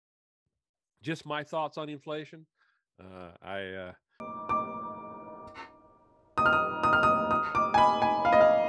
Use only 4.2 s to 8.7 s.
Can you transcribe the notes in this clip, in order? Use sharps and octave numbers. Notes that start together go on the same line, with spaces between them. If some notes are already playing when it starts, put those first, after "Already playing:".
Already playing: D6
D6
D#6
F6
D#6
D#6
F6
D#6
D#6
D6
G#5
B5
G#5
F5
D#5
F5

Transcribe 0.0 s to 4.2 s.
Just my thoughts on inflation. Uh, I, uh,